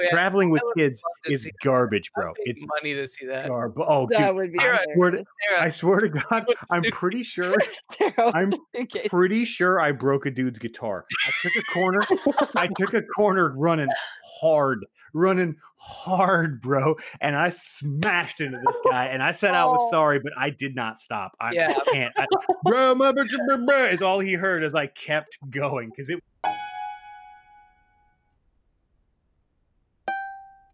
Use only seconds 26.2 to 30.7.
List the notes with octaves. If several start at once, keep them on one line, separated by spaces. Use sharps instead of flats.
F#5 G#5
G5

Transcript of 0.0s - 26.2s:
yeah. traveling with kids is garbage, I'd bro. It's money to see that. garbage. Oh, That dude, would be I swear to, I swear to God, I'm pretty sure. I'm pretty sure I broke a dude's guitar. I took a corner. I took a corner running hard, running hard, bro, and I smashed into this guy. And I said I was Oh. sorry, but I did not stop. I, Yeah. I can't. I, bro, my bitch, bro, bro, is all he heard as I kept going because it